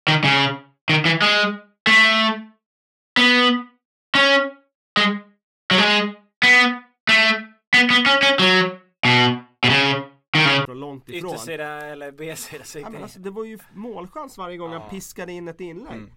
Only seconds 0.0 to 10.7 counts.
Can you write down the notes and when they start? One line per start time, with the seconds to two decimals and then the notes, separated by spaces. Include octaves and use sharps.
0.08 D#3
0.24 C#3
0.89 D#3
1.05 E3
1.22 G#3
1.87 A3
3.17 B3
4.15 C#4
4.97 G#3
5.71 F#3
5.78 G#3
6.43 B3
7.09 A3
7.74 B3
7.90 B3
8.06 C#4
8.22 C#4
8.39 F#3
9.05 B2
9.64 B2
9.70 C#3
10.35 D#3
10.45 C#3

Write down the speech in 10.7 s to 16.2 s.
från långt ifrån. Yttersida eller B-sida Ja, men det alltså, det var ju målchans varje gång Ja. han piskade in ett inlägg. Mm.